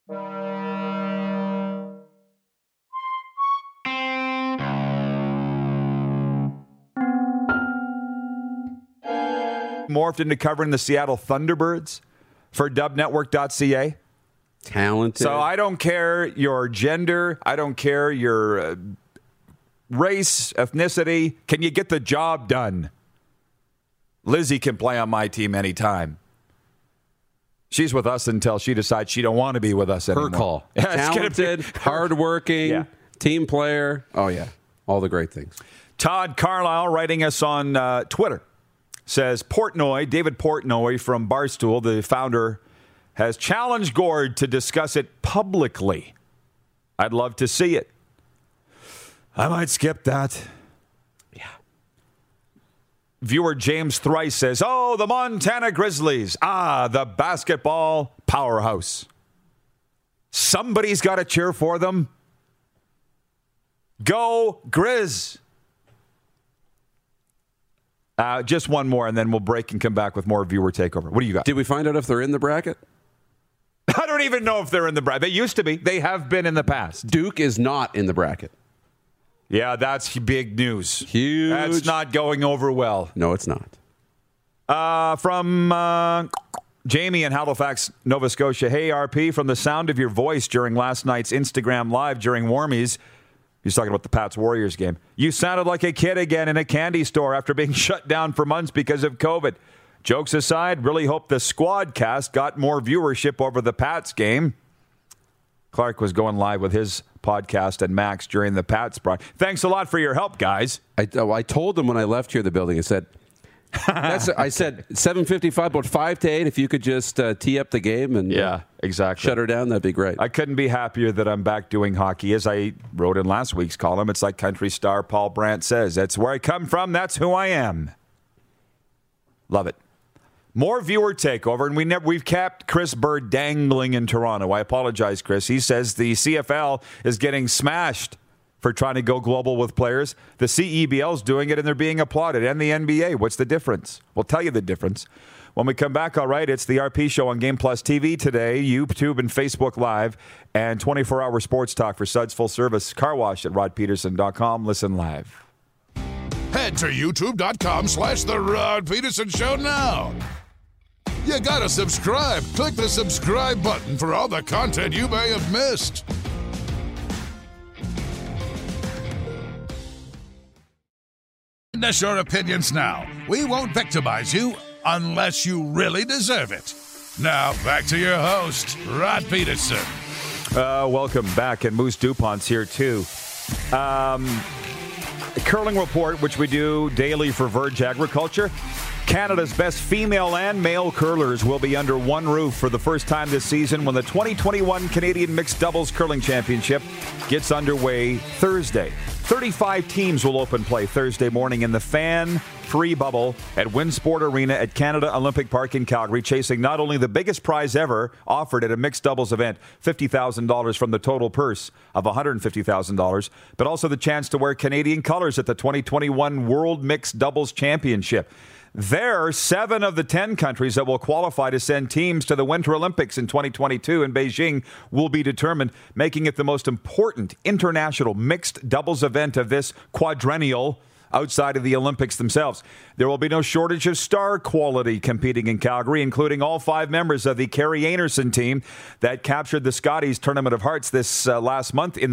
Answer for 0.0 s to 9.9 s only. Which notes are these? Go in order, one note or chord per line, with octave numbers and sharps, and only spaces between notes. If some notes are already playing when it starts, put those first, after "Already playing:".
D#3 G3
C6
C#6
C4
C#2
B3 C4
F6
A#3 B3 D4 F5 G#5 G6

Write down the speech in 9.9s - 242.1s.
morphed into covering the Seattle Thunderbirds for dubnetwork.ca. Talented. So I don't care your gender. I don't care your uh, race, ethnicity. Can you get the job done? Lizzie can play on my team anytime. She's with us until she decides she don't want to be with us her anymore. call. Yeah, it's be- Talented, hardworking, Yeah. team player. Oh yeah, all the great things. Todd Carlisle writing us on uh, Twitter says Portnoy, David Portnoy from Barstool, the founder, has challenged Gord to discuss it publicly. I'd love to see it. I might skip that. Yeah. Viewer James Thrice says, Oh, the Montana Grizzlies. Ah, the basketball powerhouse. Somebody's got to cheer for them. Go Grizz. Uh, just one more, and then we'll break and come back with more viewer takeover. What do you got? Did we find out if they're in the bracket? I don't even know if they're in the bracket. They used to be. They have been in the past. Duke is not in the bracket. Yeah, that's big news. Huge. That's not going over well. No, it's not. Uh, from uh, Jamie in Halifax, Nova Scotia. Hey, RP, from the sound of your voice during last night's Instagram Live during Warmies, he's talking about the Pats Warriors game. You sounded like a kid again in a candy store after being shut down for months because of COVID. Jokes aside, really hope the squad cast got more viewership over the Pats game. Clark was going live with his podcast and Max during the Pats. Bri- Thanks a lot for your help, guys. I, oh, I told them when I left here the building. I said, that's, I said seven fifty five, about five to eight. If you could just uh, tee up the game and uh, exactly. shut her down, that'd be great. I couldn't be happier that I'm back doing hockey. As I wrote in last week's column, it's like country star Paul Brandt says that's where I come from, that's who I am. Love it. More viewer takeover, and we never we've kept Chris Bird dangling in Toronto. I apologize, Chris. He says the CFL is getting smashed for trying to go global with players. The CEBL is doing it, and they're being applauded. And the NBA. What's the difference? We'll tell you the difference when we come back. All right, it's the RP Show on Game Plus TV today, YouTube and Facebook Live, and 24-hour sports talk for Suds Full Service Car Wash at rodpedersen.com. Listen live. Head to youtube.com slash The Rod Pedersen Show now. You gotta subscribe. Click the subscribe button for all the content you may have missed. Witness your opinions now. We won't victimize you unless you really deserve it. Now, back to your host, Rod Pedersen. Uh, welcome back, and Moose DuPont's here too. Um, curling report, which we do daily for Verge Agriculture. Canada's best female and male curlers will be under one roof for the first time this season when the 2021 Canadian Mixed Doubles Curling Championship gets underway Thursday. 35 teams will open play Thursday morning in the fan free bubble at Winsport Arena at Canada Olympic Park in Calgary, chasing not only the biggest prize ever offered at a mixed doubles event, $50,000 from the total purse of $150,000, but also the chance to wear Canadian colors at the 2021 World Mixed Doubles Championship. There, seven of the 10 countries that will qualify to send teams to the Winter Olympics in 2022 in Beijing will be determined, making it the most important international mixed doubles event of this quadrennial outside of the Olympics themselves. There will be no shortage of star quality competing in Calgary, including all five members of the Kerri Einarson team that captured the Scotties Tournament of Hearts this uh, last month in